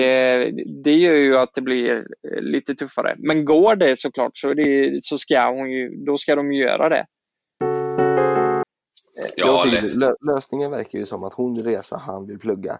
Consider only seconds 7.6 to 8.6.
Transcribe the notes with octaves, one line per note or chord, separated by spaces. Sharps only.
C#3 F#4 A4
C#3 F#4 A4
G#4 C5
A3 F#4 A4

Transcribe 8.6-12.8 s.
Ja, jag tycker lätt. lö, lösningen verkar ju som att hon resa, han vill plugga.